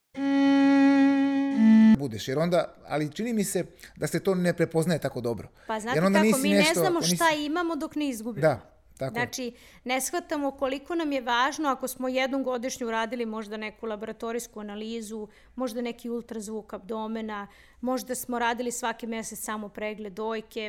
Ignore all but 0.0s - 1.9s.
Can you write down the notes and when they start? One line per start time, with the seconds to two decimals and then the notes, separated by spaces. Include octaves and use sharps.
0.19 C#4
1.54 A3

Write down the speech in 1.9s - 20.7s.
budeš. Jer onda, ali čini mi se da se to ne prepoznaje tako dobro. Pa znate Jer onda kako, mi nešto, ne znamo šta nisi... imamo dok ne izgubimo. Da, Tako. Znači, ne shvatamo koliko nam je važno ako smo jednom godišnju radili možda neku laboratorijsku analizu, možda neki ultrazvuk abdomena, možda smo radili svaki mesec samo pregled dojke,